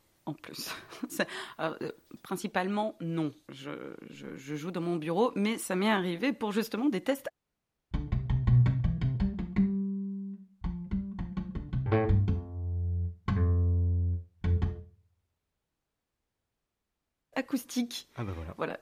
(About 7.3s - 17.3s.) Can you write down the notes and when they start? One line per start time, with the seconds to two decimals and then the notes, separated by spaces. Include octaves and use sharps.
7.94 D3
8.12 C3
8.30 C3
8.47 B2
8.66 C3
8.84 E3
9.01 C3
9.20 G3
9.39 F3
9.56 G3
10.64 F3
10.91 G3
11.19 F3
11.37 F3
11.55 D3
11.73 C3
11.86 G2
11.92 A2
12.09 G2
12.28 F2
13.28 G2
13.36 F2
14.44 F2
14.62 F2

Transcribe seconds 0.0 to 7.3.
En plus, Alors, euh, principalement non. Je, je, je, joue dans mon bureau, mais ça m'est arrivé pour justement des tests